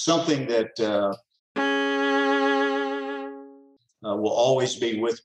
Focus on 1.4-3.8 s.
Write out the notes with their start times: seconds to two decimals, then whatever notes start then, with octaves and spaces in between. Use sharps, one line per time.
1.56 C#4 G#4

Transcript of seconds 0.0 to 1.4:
something that uh,